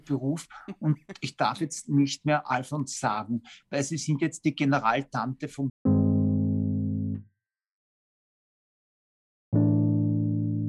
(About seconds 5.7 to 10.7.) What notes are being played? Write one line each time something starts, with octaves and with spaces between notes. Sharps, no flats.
G2 D#3 G#3 C4
A2 E3 A3 D4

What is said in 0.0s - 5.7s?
Beruf und ich darf jetzt nicht mehr Alfons sagen, weil Sie sind jetzt die Generaltante vom